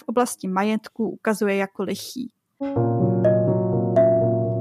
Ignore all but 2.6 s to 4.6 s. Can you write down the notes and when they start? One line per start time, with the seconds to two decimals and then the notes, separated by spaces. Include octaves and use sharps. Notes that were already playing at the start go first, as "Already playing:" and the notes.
Already playing: C#4
2.76 A#2
3.00 F#3
3.24 A#2 D#5
3.48 F#3
3.73 A#2
3.96 C#4 E5
4.21 A#2
4.45 A#2